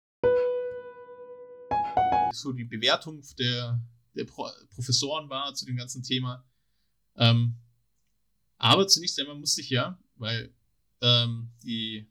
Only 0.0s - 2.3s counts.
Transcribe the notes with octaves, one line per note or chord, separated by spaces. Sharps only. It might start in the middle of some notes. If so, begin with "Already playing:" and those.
B4
G#5
F#5
G#5